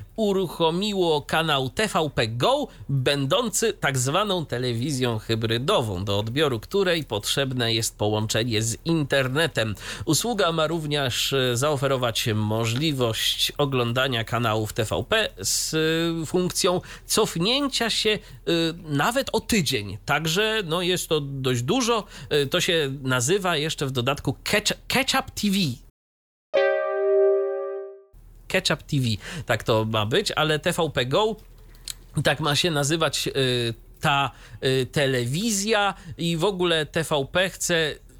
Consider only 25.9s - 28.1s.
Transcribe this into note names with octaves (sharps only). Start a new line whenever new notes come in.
G4 C#5 D#5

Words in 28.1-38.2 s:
Catch Up TV, tak to ma być, ale TVP Go tak ma się nazywać y, ta y, telewizja i w ogóle TVP chce